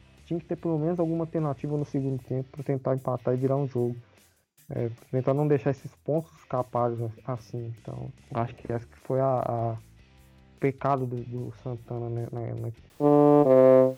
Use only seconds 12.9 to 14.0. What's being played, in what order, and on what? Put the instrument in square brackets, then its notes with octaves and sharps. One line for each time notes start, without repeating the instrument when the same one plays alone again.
[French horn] D3
C3